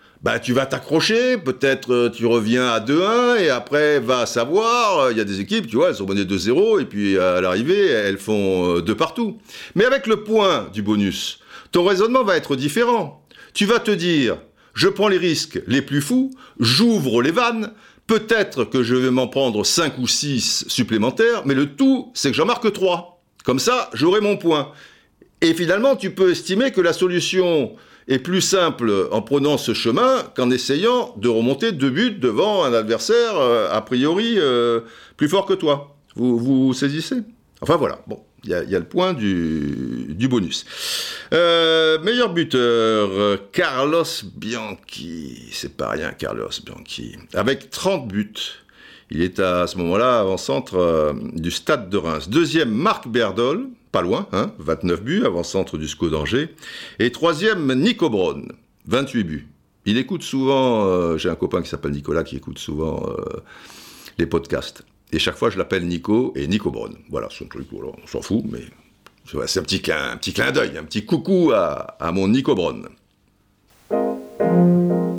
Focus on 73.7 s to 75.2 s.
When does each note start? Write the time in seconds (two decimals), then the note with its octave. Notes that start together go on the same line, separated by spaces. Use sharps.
73.90 G#3 C4 F4 A#4 D#5
74.40 F3 G#3 C4 F4 A#4 D#5
74.90 G#3 C4 F4 A#4 D#5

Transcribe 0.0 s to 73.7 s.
Bah, tu vas t'accrocher, peut-être euh, tu reviens à 2-1, et après, va savoir, euh, il y a des équipes, tu vois, elles sont menées 2-0, et puis à l'arrivée, elles font deux partout. Mais avec le point du bonus, ton raisonnement va être différent. Tu vas te dire, je prends les risques les plus fous, j'ouvre les vannes, Peut-être que je vais m'en prendre 5 ou 6 supplémentaires, mais le tout, c'est que j'en marque 3. Comme ça, j'aurai mon point. Et finalement, tu peux estimer que la solution est plus simple en prenant ce chemin qu'en essayant de remonter deux buts devant un adversaire euh, a priori euh, plus fort que toi. Vous, saisissez? Enfin voilà, bon. Il y, a, le point du, bonus. Euh, meilleur buteur, Carlos Bianchi. C'est pas rien, Carlos Bianchi. Avec 30 buts. Il est à, ce moment-là avant-centre euh, du Stade de Reims. Deuxième, Marc Berdol, pas loin, hein, 29 buts, avant-centre du SCO d'Angers. Et troisième, Nico Braun, 28 buts. Il écoute souvent, euh, j'ai un copain qui s'appelle Nicolas qui écoute souvent les podcasts. Et chaque fois, je l'appelle Nico et Nico Brown. Voilà, son truc, on s'en fout, mais c'est un petit, clin d'œil, un petit coucou à, mon Nico Brown.